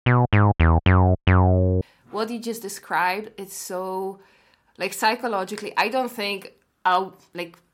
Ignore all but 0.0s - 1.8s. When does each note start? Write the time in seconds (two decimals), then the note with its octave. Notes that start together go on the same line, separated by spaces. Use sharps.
0.06 B2
0.33 G#2
0.60 E2
0.86 F#2
1.27 F#2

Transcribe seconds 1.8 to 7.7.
what you just described, it's so like psychologically. I don't think I'll like